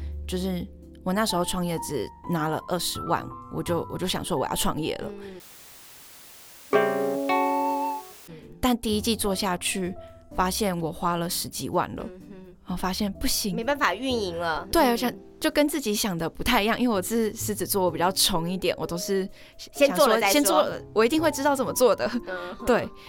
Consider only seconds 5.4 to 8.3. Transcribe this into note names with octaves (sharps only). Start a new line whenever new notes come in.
C#3 G3 C4 C#4 G#4 E5
F#4 A5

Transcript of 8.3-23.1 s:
但第一季做下去，发现我花了十几万了，然后发现不行，没办法运营了。对，而且就跟自己想的不太一样，因为我是狮子座，我比较穷一点，我都是先做了先做，我一定会知道怎么做的。对，